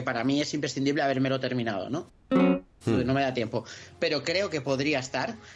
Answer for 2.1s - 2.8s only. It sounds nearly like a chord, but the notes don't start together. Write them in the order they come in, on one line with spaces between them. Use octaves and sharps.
C4 F#3 C#4